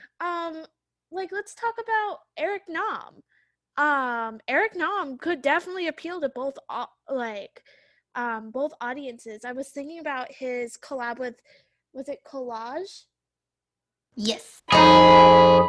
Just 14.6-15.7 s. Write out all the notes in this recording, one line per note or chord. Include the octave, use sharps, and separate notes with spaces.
F2 D#4 G#4 B5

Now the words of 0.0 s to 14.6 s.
Um like let's talk about Eric Nam. Um Eric Nam could definitely appeal to both like um both audiences. I was thinking about his collab with was it Collage Yes.